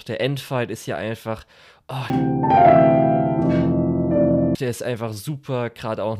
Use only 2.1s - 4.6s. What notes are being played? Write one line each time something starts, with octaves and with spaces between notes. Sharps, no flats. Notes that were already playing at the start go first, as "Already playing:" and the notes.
Already playing: D2 C3 E3 G5
A5
G5
F5
D2 C3 E3 E5
F1 F2 E3
F1 F2 E3 D5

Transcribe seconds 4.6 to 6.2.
der ist einfach super. Gerade auch